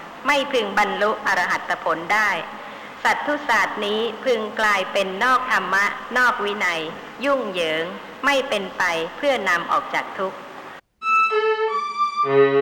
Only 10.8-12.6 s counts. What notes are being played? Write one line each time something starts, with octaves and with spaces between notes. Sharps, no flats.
E6
A4
D6
C#3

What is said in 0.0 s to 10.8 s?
ไม่พึงบรรลุอรหัตผลได้สัตว์ทุศาสตร์นี้พึงกลายเป็นนอกธรรมะนอกวินัยยุ่งเหยิงไม่เป็นไปเพื่อนำออกจากทุกข์